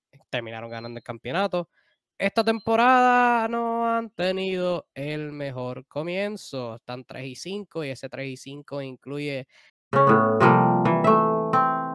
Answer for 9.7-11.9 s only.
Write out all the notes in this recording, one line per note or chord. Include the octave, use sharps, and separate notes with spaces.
C#3 C#4
A2 B3
C3 F3 G3 A#3
E3
A3 E5
C4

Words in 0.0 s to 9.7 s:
terminaron ganando el campeonato. Esta temporada no han tenido el mejor comienzo, están 3 y 5 y ese 3 y 5 incluye